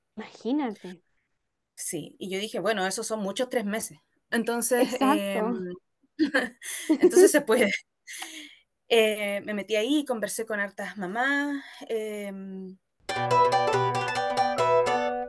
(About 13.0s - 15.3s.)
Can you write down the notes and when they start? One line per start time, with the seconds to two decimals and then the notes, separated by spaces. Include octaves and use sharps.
13.09 D5 G5
13.16 B2
13.31 B4 E5
13.45 B2
13.52 D5 G5
13.67 A4
13.73 B2 G4 B4
13.95 G4
14.01 B3
14.08 A5
14.15 D5 G5
14.30 B3
14.37 D5 G5
14.58 B2 B4 E5
14.86 B3 A4 D5